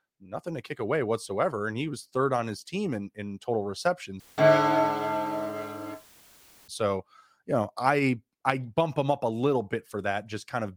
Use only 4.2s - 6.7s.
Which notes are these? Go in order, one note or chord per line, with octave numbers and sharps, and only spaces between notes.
G#2 D3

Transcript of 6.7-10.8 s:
So you know, I I bump him up a little bit for that, just kind of